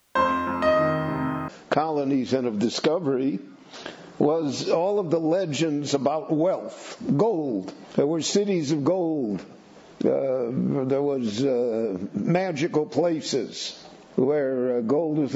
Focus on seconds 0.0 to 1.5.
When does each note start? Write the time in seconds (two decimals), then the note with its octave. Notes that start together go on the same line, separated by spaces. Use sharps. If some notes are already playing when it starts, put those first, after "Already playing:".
0.15 F2 C5
0.47 F2
0.62 D#5
0.77 D#3
1.08 C3